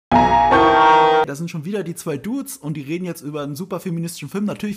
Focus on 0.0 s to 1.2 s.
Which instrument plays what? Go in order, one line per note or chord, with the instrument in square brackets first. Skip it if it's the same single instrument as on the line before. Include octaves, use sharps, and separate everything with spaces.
[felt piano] B1 [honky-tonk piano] G#5 A#5
[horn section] D#3 E3 A#4 [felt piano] C4 E4 [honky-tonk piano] A5 C#6 G6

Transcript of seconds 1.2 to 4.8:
da sind schon wieder die zwei Dudes und die reden jetzt über einen super feministischen Film. Natürlich